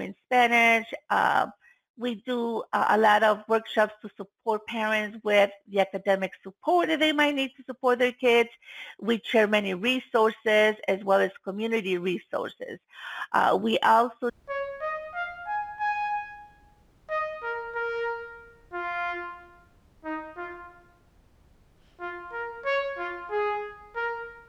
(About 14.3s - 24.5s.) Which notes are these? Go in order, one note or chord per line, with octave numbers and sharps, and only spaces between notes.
C#5
D#5
F5
G#5
G#5
D#5
A#4
A#4
F4
D#4
F4
F4
A#4
C#5
F4
G#4
A#4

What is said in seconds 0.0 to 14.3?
in Spanish. Uh, we do a lot of workshops to support parents with the academic support that they might need to support their kids. We share many resources as well as community resources. Uh, we also